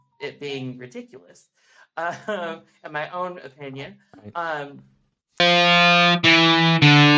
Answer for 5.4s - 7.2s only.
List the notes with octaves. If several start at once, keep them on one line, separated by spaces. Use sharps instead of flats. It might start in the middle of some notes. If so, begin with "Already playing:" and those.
Already playing: F3
E3
D3